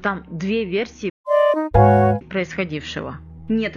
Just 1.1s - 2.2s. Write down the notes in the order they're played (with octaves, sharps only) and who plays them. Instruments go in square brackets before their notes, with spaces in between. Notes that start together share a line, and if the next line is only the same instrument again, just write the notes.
[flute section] D5 D#5 C6
D#4
[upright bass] D#2 G#2 [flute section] F#4 C#5 [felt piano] B4 F5 G#5